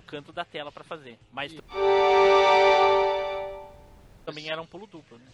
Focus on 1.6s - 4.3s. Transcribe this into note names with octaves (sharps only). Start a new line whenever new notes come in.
G4 A4 D5 F#5 A#5 D6